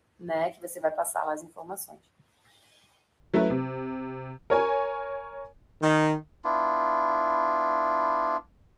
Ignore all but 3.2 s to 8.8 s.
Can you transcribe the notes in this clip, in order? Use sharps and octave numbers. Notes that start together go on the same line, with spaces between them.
F#3 A3 C#4 E4 B4
C3
A#4 C#5 G#5
D#3
B3 D4 E4 F4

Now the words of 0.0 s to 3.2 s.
né, que você vai passar lá as informações.